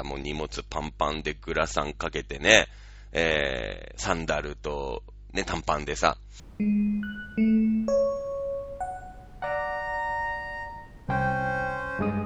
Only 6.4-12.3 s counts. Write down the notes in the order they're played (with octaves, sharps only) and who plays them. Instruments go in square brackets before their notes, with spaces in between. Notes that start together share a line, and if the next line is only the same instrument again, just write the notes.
[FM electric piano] G#3
F#6
A3
C#5
F#5
[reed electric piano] D5 F#5 [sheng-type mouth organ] A#5
[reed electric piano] C2 G5 [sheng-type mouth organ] C#4 C5
[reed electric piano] G2 G#3 D#6